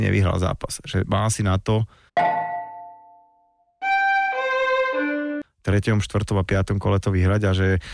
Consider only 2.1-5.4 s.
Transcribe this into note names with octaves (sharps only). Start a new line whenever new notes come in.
F5 A5
G5
C5
D4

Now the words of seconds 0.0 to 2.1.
nevyhral zápas. Že mal si na to,